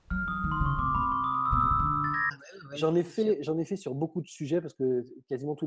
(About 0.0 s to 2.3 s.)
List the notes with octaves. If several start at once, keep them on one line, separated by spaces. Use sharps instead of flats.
F#3 F6
E3 D#6
D#3
C6
C#3
C#6
C3 D6
C3 B5
C#6
D#6
D#6
E6
B2 D#6
C3 E6
C#3
D3
A6
G#6 A#6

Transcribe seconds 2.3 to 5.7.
Ah, j'en ai fait j'en ai fait sur beaucoup de sujets parce que quasiment tous